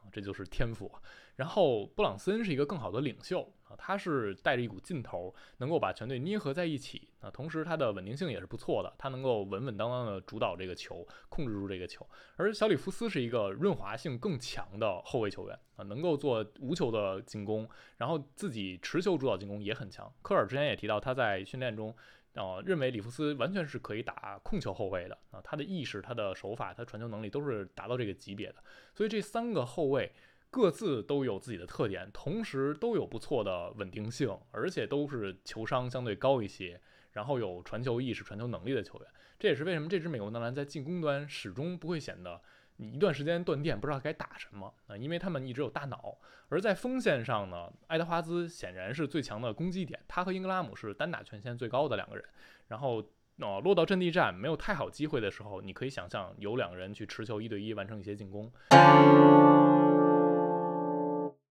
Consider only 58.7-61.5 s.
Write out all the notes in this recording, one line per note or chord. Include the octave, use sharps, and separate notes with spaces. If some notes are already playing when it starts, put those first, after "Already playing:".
D3 F3 C#4 D4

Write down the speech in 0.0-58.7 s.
这就是天赋。然后布朗森是一个更好的领袖啊，他是带着一股劲头，能够把全队捏合在一起啊。同时他的稳定性也是不错的，他能够稳稳当当的主导这个球，控制住这个球。而小里弗斯是一个润滑性更强的后卫球员啊，能够做无球的进攻，然后自己持球主导进攻也很强。科尔之前也提到他在训练中。啊，认为里弗斯完全是可以打控球后卫的啊，他的意识、他的手法、他传球能力都是达到这个级别的。所以这三个后卫各自都有自己的特点，同时都有不错的稳定性，而且都是球商相对高一些，然后有传球意识、传球能力的球员。这也是为什么这支美国男篮在进攻端始终不会显得。你一段时间断电，不知道该打什么啊？因为他们一直有大脑。而在锋线上呢，爱德华兹显然是最强的攻击点，他和英格拉姆是单打权限最高的两个人。然后，哦，落到阵地战没有太好机会的时候，你可以想象有两个人去持球一对一完成一些进攻。